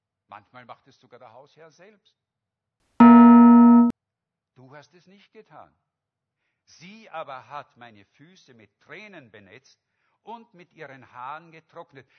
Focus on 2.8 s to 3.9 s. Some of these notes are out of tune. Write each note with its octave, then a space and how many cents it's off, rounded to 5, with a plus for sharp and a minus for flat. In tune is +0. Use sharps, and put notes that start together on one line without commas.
A#3 +35 A#5 +0 E6 -35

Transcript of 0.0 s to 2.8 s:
Manchmal macht es sogar der Hausherr selbst.